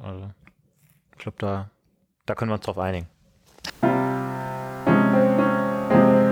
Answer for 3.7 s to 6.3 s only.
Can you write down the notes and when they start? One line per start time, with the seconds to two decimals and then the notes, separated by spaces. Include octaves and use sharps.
3.83 C3 G3 F4
4.87 C3 F3 G#3 C#4
5.13 C4
5.38 C#4
5.90 C3 F3 G#3 C4
6.07 C4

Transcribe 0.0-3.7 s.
Also, ich glaube, da, da können wir uns drauf einigen.